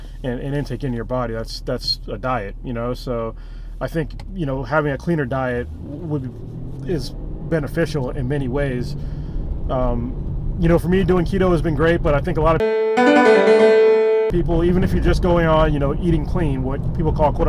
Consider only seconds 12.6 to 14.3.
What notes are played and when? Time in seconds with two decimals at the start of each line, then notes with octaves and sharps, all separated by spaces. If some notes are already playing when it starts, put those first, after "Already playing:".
Already playing: A3
12.97 B3
13.06 D4
13.16 B3
13.25 A3
13.35 G3
13.47 A3
13.59 A3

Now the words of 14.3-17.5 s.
people, even if you're just going on, you know, eating clean, what people call quote